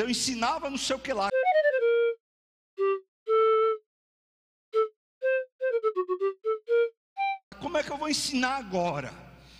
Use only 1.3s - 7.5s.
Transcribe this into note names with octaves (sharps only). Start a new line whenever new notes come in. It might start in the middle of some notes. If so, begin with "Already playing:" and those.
C5
F#5
D#5
D5
C5
A#4
G4
A4
A4
C5
C5
A#4
A4
F#4
F#4
G4
A4
A#4
G5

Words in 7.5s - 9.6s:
Como é que eu vou ensinar agora?